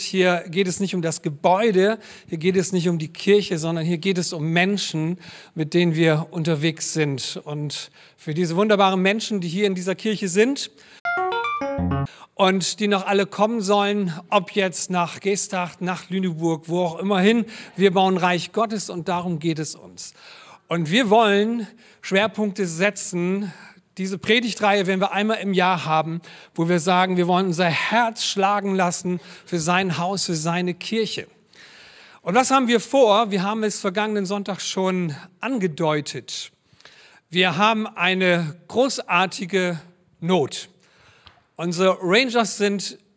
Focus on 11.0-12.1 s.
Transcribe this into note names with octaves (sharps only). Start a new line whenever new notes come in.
F5
F#4
A#4
D6
C#4
F2
C#3